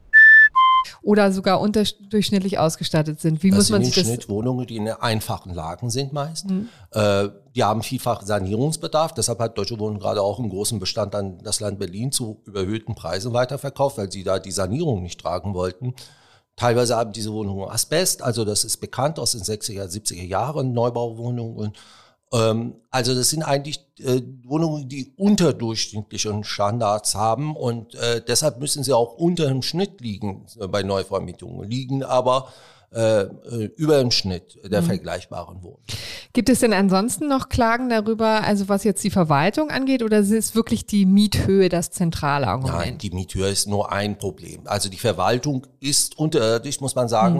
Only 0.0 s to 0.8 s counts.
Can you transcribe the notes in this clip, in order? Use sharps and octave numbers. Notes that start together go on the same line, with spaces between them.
A6
C6